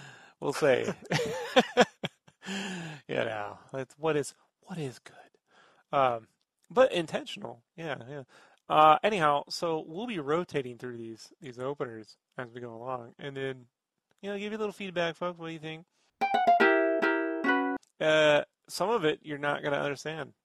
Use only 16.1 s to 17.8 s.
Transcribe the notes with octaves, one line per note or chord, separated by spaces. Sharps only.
G5
F#5
F5
E4 G4 A#4 E5
E4 G4 A#4
C#4 F#4 B4